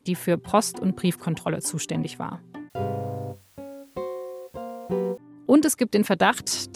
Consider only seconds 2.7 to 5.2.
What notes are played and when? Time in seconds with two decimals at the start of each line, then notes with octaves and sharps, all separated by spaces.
2.75 G#2 C3 G3 G#4 B4 F5
3.58 C#4
3.96 F#4 C5
4.54 A#3 C5 F5
4.89 F#3 A#3 B3 G4 B4